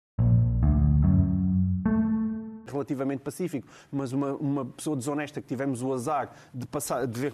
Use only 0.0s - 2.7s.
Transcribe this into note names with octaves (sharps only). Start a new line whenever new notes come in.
A#1
D2
F#2
A3